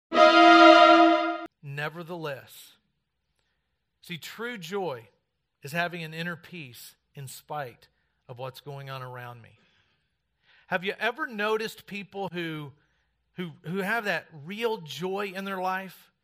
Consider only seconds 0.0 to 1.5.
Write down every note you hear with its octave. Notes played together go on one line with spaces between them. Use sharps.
E4 D#5 F5